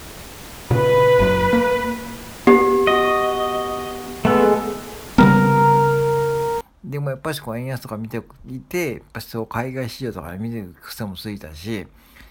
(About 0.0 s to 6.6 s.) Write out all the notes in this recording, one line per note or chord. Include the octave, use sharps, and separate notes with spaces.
A#2 C#3 B4
F#1 F#2
A#3
B3 G4
F#4 D#5
G#3 A3 B3 A4
C#3 G3 B3 A#4